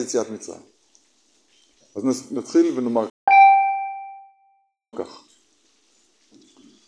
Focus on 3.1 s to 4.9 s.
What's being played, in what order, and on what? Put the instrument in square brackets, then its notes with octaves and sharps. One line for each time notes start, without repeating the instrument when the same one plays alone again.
[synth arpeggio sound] G5 D7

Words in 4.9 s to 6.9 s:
כך.